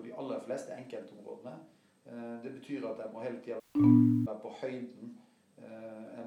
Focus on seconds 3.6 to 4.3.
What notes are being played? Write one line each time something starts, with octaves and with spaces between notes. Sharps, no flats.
A#2 B3 D4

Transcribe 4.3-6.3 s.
være på høyden. Jeg